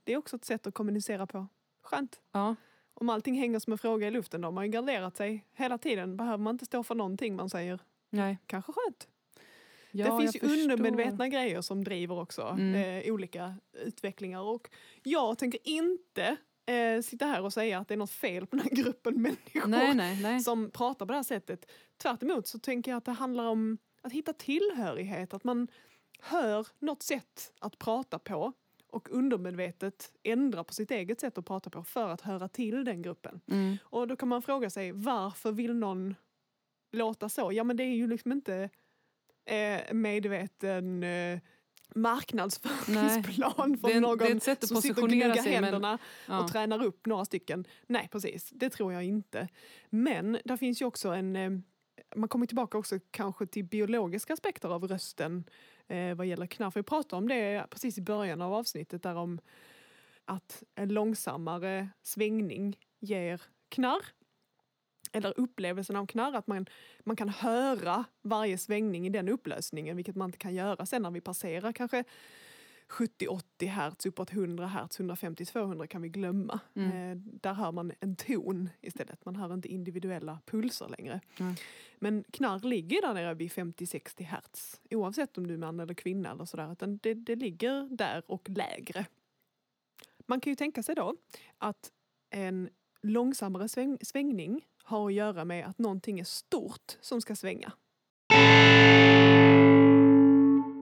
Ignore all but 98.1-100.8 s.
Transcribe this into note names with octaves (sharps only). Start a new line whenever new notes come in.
C#4 A4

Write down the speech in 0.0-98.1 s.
Det är också ett sätt att kommunicera på. Skönt. ja, Om allting hänger som en fråga i luften, då har man ju garderat sig hela tiden. Behöver man inte stå för någonting man säger. nej. Kanske skönt. Ja, det finns ju förstår. undermedvetna grejer som driver också Mm. eh, olika utvecklingar. Och jag tänker inte eh, sitta här och säga att det är något fel på den här gruppen människor Nej, nej, nej. som pratar på det här sättet. Tvärt emot så tänker jag att det handlar om att hitta tillhörighet. Att man hör något sätt att prata på och undermedvetet ändra på sitt eget sätt att prata på för att höra till den gruppen. Mm. Och då kan man fråga sig varför vill någon låta så? Ja men det är ju liksom inte eh, medveten eh, marknadsföringsplan är från någon som sitter och gnuggar sig, men- händerna Ja. och tränar upp några stycken. Nej precis, det tror jag inte. Men där finns ju också en eh, man kommer tillbaka också kanske till biologiska aspekter av rösten eh, vad gäller knarr. För vi pratade om det precis i början av avsnittet där om att en långsammare svängning ger knarr. Eller upplevelsen av knarr, att man, man kan höra varje svängning i den upplösningen, vilket man inte kan göra sen när vi passerar kanske 70-80 hertz, uppåt 100 hertz, 150-200 kan vi glömma. Mm. Eh, där hör man en ton istället, man hör inte individuella pulser längre. Mm. Men knarr ligger där nere vid 50-60 hertz, oavsett om du är man eller kvinna eller sådär, utan det, det ligger där och lägre. Man kan ju tänka sig då att en långsammare sväng, svängning har att göra med att någonting är stort som ska svänga.